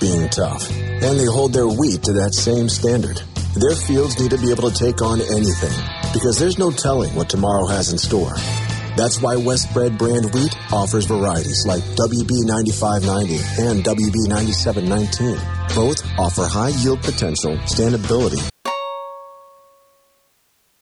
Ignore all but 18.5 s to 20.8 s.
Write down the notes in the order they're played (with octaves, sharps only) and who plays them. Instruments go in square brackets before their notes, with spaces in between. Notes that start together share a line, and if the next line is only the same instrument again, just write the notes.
[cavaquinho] C#5 A#5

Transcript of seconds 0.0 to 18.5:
being tough, and they hold their wheat to that same standard. Their fields need to be able to take on anything, because there's no telling what tomorrow has in store. That's why Westbred brand wheat offers varieties like WB 9590 and WB 9719. Both offer high yield potential, standability,